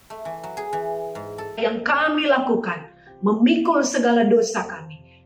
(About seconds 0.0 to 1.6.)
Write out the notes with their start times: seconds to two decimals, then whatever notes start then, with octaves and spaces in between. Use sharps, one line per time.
0.10 A3
0.25 E3
0.44 F#3
0.57 G#4
0.73 E3
1.15 G#2
1.38 A4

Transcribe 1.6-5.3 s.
yang kami lakukan. Memikul segala dosa kami.